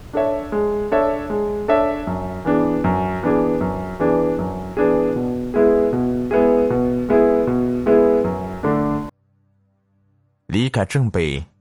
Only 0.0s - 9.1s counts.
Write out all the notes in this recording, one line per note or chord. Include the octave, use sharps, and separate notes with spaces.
D4 A4 C#5 E5
G#3
D4 A4 C#5 E5
G#3
D4 A4 C#5 E5
F#2
E3 B3 D4 G#4
F#2
E3 B3 D4 G#4
F#2
E3 B3 D4 G#4
F#2
E3 B3 D4 G#4
B2
G#3 B3 E4 G#4
B2
G#3 B3 E4 G#4
B2
G#3 B3 E4 G#4
B2
G#3 B3 E4 G#4
F#2
D3 A3 D4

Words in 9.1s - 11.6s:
李凯正被